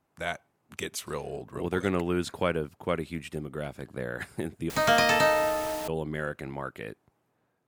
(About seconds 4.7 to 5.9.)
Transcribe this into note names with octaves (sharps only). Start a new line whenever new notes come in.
D#4
A#3
D#5
A4
D#4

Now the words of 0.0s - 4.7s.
that gets real old. Real Well, they're going to lose quite a quite a huge demographic there in the